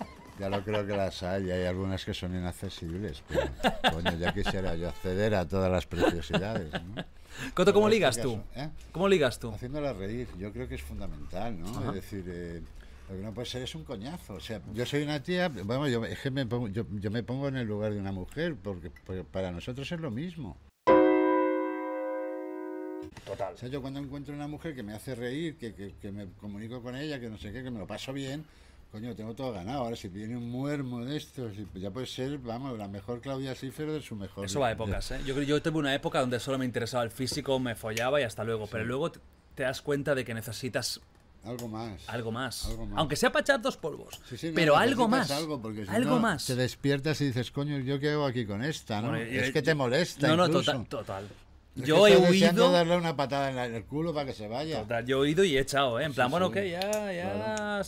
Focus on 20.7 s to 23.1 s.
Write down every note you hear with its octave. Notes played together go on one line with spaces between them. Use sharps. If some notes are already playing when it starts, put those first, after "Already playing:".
D#4 F#4 C5 B5